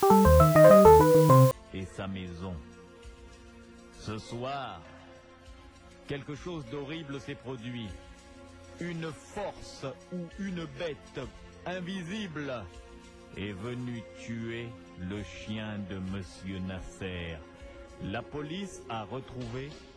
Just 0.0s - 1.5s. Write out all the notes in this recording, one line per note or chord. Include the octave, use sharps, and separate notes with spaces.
G4
G3 A4
D#2 C5
D#3 E5
D#3 D#5
C5
G3 D#5
D#2 A4
D#3 B4
D#3
C3 C5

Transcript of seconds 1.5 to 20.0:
et sa maison. Ce soir, quelque chose d'horrible s'est produit. Une force ou une bête invisible est venue tuer le chien de Monsieur Nasser. La police a retrouvé